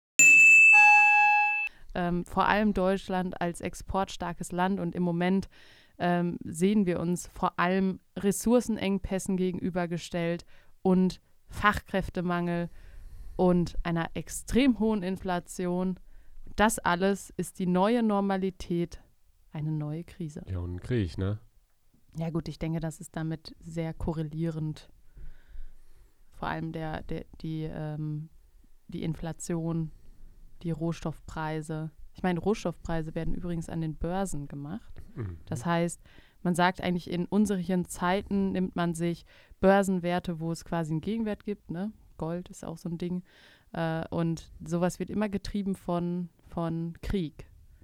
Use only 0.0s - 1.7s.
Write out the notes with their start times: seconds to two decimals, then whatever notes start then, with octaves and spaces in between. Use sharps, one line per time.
0.19 E7
0.74 G#5